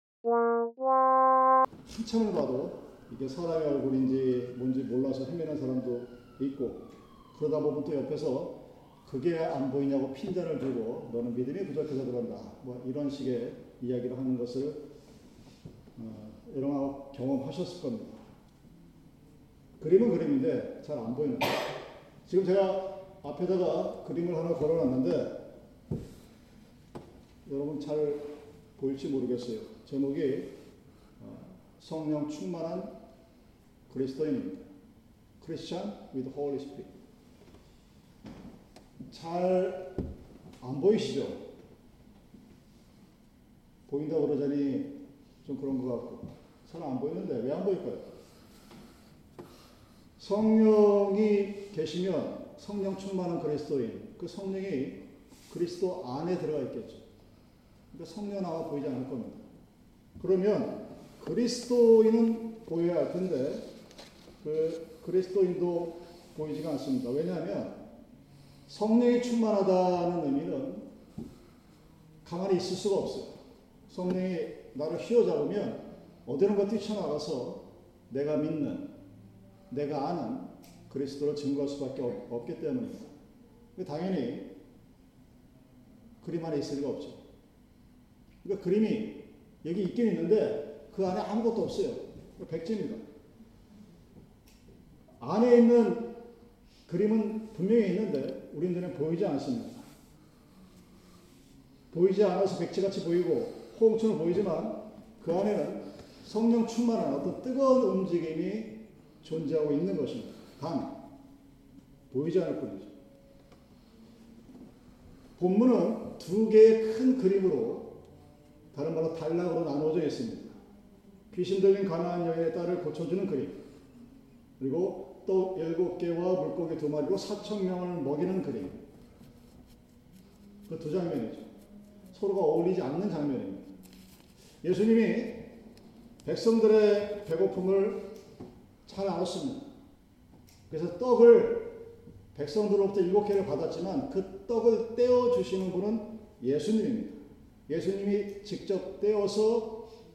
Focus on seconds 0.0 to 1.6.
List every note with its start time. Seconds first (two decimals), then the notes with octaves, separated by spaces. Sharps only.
0.26 A#3
0.80 C4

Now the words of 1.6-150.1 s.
한참을 봐도 이게 사람의 얼굴인지 뭔지 몰라서 헤매는 사람도 있고 그러다 보면 또 옆에서 그게 안 보이냐고 핀잔을 들고 너는 믿음이 부족해서 그런다. 뭐 이런 식의 이야기를 하는 것을 어, 여러분 경험하셨을 겁니다. 그림은 그림인데 잘 안 보이는 거예요. 지금 제가 앞에다가 그림을 하나 걸어놨는데 여러분 잘 보일지 모르겠어요. 제목이 어, 성령 충만한 그리스도인입니다. Christian with Holy Spirit. 잘 안 보이시죠? 보인다고 그러자니 좀 그런 것 같고 잘 안 보이는데 왜 안 보일까요? 성령이 계시면 성령 충만한 그리스도인 그 성령이 그리스도 안에 들어가 있겠죠. 그러니까 성령 나와 보이지 않을 겁니다. 그러면 그리스도인은 보여야 할 텐데 그 그리스도인도 보이지가 않습니다. 왜냐하면 성령이 충만하다는 의미는 가만히 있을 수가 없어요. 성령이 나를 휘어잡으면 어디론가 뛰쳐나가서 내가 믿는, 내가 아는 그리스도를 증거할 수밖에 없기 때문입니다. 당연히 그림 안에 있을 리가 없죠. 그러니까 그림이 여기 있긴 있는데 그 안에 아무것도 없어요. 백지입니다. 안에 있는 그림은 분명히 있는데 우리 눈에 보이지 않습니다. 보이지 않아서 백지같이 보이고 호응처럼 보이지만 그 안에는 성령 충만한 어떤 뜨거운 움직임이 존재하고 있는 것입니다. 단 보이지 않을 뿐이죠. 본문은 두 개의 큰 그림으로 다른 말로 단락으로 나누어져 있습니다. 귀신 들린 가나안 여인의 딸을 고쳐주는 그림 그리고 또 일곱 개와 물고기 두 마리로 사천 명을 먹이는 그림 그 두 장면이죠. 서로가 어울리지 않는 장면입니다. 예수님이 백성들의 배고픔을 잘 알았습니다. 그래서 떡을 백성들로부터 일곱 개를 받았지만 그 떡을 떼어 주시는 분은 예수님입니다. 예수님이 직접 떼어서